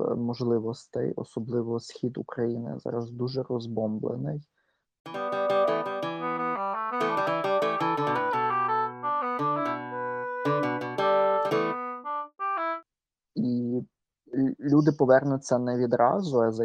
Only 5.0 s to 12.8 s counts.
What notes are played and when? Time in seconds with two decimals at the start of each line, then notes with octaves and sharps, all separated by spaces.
5.06 E3
5.14 G3 B3
5.32 G3
5.50 G3
5.67 E3 A3
5.86 G3
6.03 E3
6.20 B3
6.38 B3
6.56 G3
6.74 A3
6.91 B3
7.00 E3 A3
7.10 D4
7.17 G3
7.27 E3 E4
7.44 G3 D4
7.62 E3 A3 G4
7.80 E3 A4
7.97 D3 A4
8.07 B2
8.15 A2 B4
8.33 B2 A4
8.51 G4
8.68 A4
9.03 D4
9.22 B3
9.39 D3 D4
9.57 E4
9.65 B2
9.92 B4
10.45 D3
10.63 B2
10.81 B2
10.98 G3 A4
11.45 G3
11.51 E3 A3 B3
12.05 D4
12.40 G4
12.57 E4